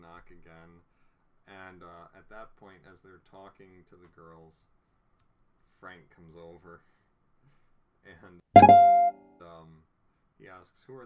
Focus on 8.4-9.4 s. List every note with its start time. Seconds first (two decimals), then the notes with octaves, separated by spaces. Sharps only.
8.56 F5
8.62 G#5
8.69 F5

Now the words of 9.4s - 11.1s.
um, he asks, "Who are